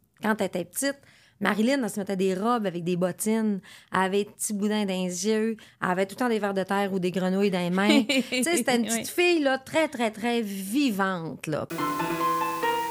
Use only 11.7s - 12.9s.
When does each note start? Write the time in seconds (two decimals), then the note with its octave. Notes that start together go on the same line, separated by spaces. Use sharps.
11.71 E3
11.78 D3 C6
11.89 D3
11.99 E3 A5
12.10 E3
12.20 C6
12.41 A5
12.63 A#4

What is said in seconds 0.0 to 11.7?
Quand elle était petite, Marilyn, elle se mettait des robes avec des bottines, elle avait des petits boudins dans les yeux, elle avait tout le temps des vers de terre ou des grenouilles dans les mains. tu sais, c'était une petite fille, là, très, très, très vivante, là.